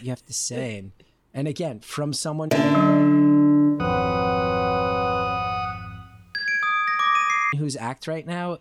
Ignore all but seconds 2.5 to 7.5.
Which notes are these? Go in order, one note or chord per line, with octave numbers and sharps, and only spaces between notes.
D3 A#3 C#4 E5
F#3
G#1 F2 F#3 C4 B4 F#5 D#6
G#6
D7
D#6
A#6
D6
D#7
C7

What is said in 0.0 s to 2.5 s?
you have to say and and again from someone